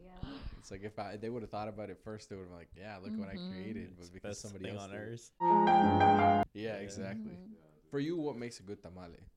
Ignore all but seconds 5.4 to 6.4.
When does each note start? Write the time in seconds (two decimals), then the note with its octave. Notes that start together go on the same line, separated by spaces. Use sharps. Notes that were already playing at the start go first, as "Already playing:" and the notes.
Already playing: F3 A#5
5.50 G#3
5.67 G#3 G5
5.83 G2
6.00 G#3 G5
6.19 F5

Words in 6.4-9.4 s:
Yeah, Yeah. exactly. Mhm. Yeah. For you, what makes a good tamale?